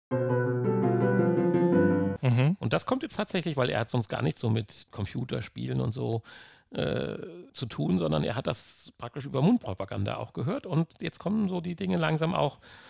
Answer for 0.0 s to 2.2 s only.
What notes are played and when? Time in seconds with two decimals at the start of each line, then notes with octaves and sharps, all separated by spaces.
0.11 B2 C5
0.29 B2 B4
0.46 B2
0.64 G3 A4
0.82 B2 F4
1.00 G3 B4
1.19 F3
1.37 F3
1.54 F3
1.72 G2 B4
1.90 G2